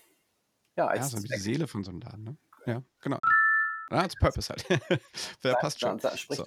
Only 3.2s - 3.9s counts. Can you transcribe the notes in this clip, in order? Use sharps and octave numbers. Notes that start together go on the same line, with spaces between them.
E6 F6 A6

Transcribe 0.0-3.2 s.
ja, ja, so die Seele von so einem Laden. Ne? Ja, genau.